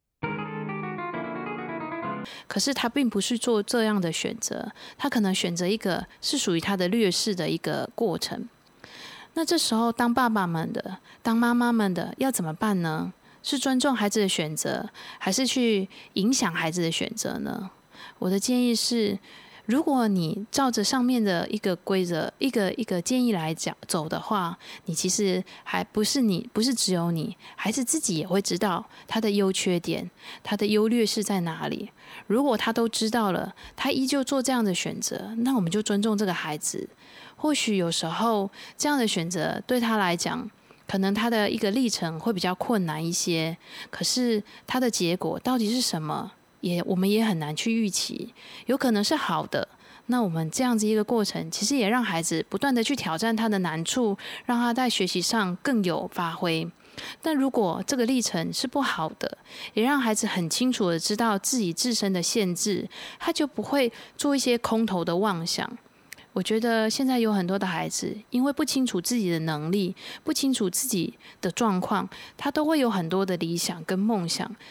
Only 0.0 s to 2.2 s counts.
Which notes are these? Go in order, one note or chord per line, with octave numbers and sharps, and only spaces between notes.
D#3 G#3 C#4 A#4
G#4
A4
G4
F#4
F4
D3 F3 A#3 C#4 E4
E4
F#4
G#4
F#4
E4
D#4
E4
C#3 F3 G#3 B3 F4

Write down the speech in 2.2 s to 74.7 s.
可是他并不是做这样的选择，他可能选择一个是属于他的劣势的一个过程。那这时候，当爸爸们的、当妈妈们的要怎么办呢？是尊重孩子的选择，还是去影响孩子的选择呢？我的建议是。如果你照着上面的一个规则、一个一个建议来讲走的话，你其实还不是你，不是只有你，孩子自己也会知道他的优缺点，他的优劣势在哪里。如果他都知道了，他依旧做这样的选择，那我们就尊重这个孩子。或许有时候这样的选择对他来讲，可能他的一个历程会比较困难一些，可是他的结果到底是什么？也，我们也很难去预期，有可能是好的。那我们这样子一个过程，其实也让孩子不断的去挑战他的难处，让他在学习上更有发挥。但如果这个历程是不好的，也让孩子很清楚的知道自己自身的限制，他就不会做一些空头的妄想。我觉得现在有很多的孩子，因为不清楚自己的能力，不清楚自己的状况，他都会有很多的理想跟梦想，